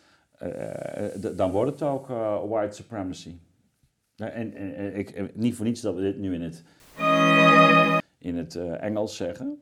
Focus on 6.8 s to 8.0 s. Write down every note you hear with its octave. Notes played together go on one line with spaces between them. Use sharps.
E3 G#3 C#4 D#5 D#6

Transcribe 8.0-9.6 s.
in het eh, Engels zeggen.